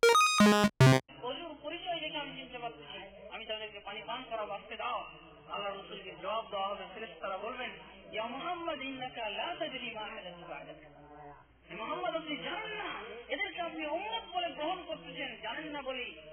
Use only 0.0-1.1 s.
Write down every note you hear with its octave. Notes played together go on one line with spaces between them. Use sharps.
A#4
D#6
G#3
C3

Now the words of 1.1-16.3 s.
অজুর পরিচয় দেখে আমি চিনতে পারতেছি আমি তাদেরকে পানি পান করা বাঁচতে দাও আল্লাহ রসুলকে জবাব দেওয়া হবে ফেরেস তারা বলবেন, ইয়া মোহাম্মদ ইন্নাকা মোহাম্মদ, আপনি জানেন না, এদেরকে আপনি বলে গ্রহণ করতেছেন, জানেন না বলি।